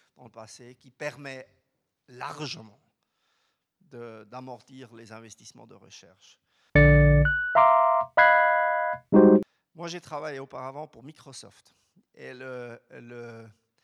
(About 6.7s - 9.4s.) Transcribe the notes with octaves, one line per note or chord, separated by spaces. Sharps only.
A#1 D3 D5 A6 C#7
F#6
E5 F5 A#5 C6 D6
D#5 F5 B5 F#6 G#6 C7
G3 G#3 D#4 F#4 G4 C5